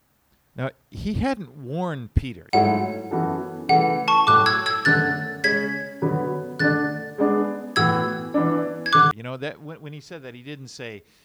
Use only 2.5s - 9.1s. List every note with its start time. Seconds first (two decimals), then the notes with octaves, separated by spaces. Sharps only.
2.53 G#2 F#3 A3 E4 F#5
3.11 F#2 E3 B3 F#4 A4
3.69 C#3 E3 A3 F#5
4.08 A5 C#6
4.27 A2 F#3 A3 D6 F#6
4.46 E6 G#6
4.66 E6 G#6
4.85 F#2 D3 A3 F#6 A6
5.43 C#3 G#3 C#4 G#6 B6
6.02 D3 F#3 B3 F#4 B4
6.59 D3 A3 D4 F#6 A6
7.18 G#3 B3 D4
7.76 A2 E3 B3 F#4 E6 G#6
8.34 E3 B3 D4
8.86 G#6
8.93 D3 D6 F#6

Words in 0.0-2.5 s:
Now, he hadn't warned Peter.